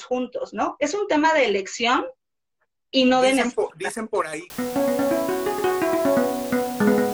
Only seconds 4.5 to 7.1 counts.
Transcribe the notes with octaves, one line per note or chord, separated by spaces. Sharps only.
B3
C#4
B3
C#4
E4
F#4
G#4
G#4
F#4
E4
E4
C#4
B3
B3
G#3
B3
B3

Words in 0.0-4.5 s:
juntos, ¿no? Es un tema de elección y no dicen por, dicen por ahí